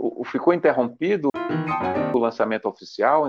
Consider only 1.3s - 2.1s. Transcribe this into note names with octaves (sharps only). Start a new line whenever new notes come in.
E4 F4
D#3 E3
G5 A5 C6 D#6 C#7 D#7
F#2 F#3 C#4 F#5 G#5
D#3 A#3 C4 D4 D#4 G4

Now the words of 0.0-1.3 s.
ficou interrompido